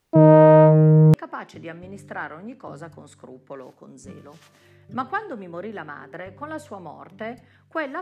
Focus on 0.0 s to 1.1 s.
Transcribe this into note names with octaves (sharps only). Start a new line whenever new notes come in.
D#3 D#4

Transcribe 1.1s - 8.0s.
capace di amministrare ogni cosa con scrupolo, con zelo. Ma quando mi morì la madre, con la sua morte, quella